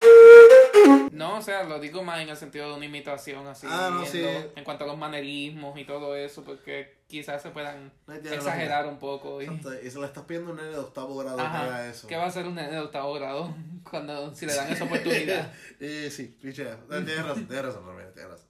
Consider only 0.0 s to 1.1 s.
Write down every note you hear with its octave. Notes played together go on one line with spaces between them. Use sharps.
A#4
C5
G#4
C#4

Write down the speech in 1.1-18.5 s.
No, o sea, lo digo más en el sentido de una imitación así. Ah, no, en, sí. en cuanto a los manerismos y todo eso, porque quizás se puedan exagerar un poco. Y, Y se le estás pidiendo un nene de octavo grado que Ajá, haga eso. ¿Qué va a hacer un nene de octavo grado cuando si le dan esa oportunidad? eh, sí, pichea. Tienes razón, tienes razón, Ramírez, tienes razón.